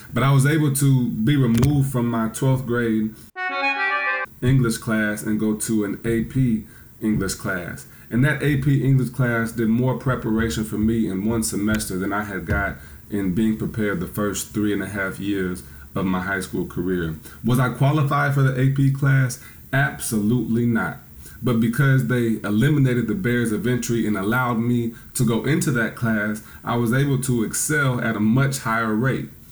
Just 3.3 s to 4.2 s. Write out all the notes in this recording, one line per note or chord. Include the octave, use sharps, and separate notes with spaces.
F#4
C#4
G#5
G4
D5
C5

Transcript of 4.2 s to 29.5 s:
English class and go to an AP English class. And that AP English class did more preparation for me in one semester than I had got in being prepared the first three and a half years of my high school career. Was I qualified for the AP class? Absolutely not. But because they eliminated the barriers of entry and allowed me to go into that class, I was able to excel at a much higher rate.